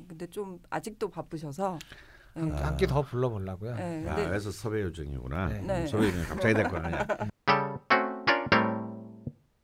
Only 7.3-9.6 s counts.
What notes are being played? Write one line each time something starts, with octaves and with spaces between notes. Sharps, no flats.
C#3 G3 G4 A4
A3 C4 C#4 F#4
C#4 D4 F4 A#4 C#5 D5
A2 G3 A3 C4 A#4 C#5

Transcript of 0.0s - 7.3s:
예, 근데 좀 아직도 바쁘셔서. 예. 한, 한끼 더 불러보려고요. 예, 야, 그래서 섭외 요정이구나. 네. 네. 섭외 요정이 갑자기 됐고 그냥